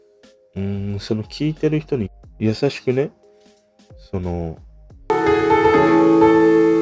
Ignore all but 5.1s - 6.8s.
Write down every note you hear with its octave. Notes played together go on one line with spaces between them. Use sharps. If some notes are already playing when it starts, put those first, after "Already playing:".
Already playing: E3 F#4 G#4 A4
G#4
A4
A4
E3 A3 C#4 G#4
A4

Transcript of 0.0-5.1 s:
うーん、その聴いてる人に優しくね、その、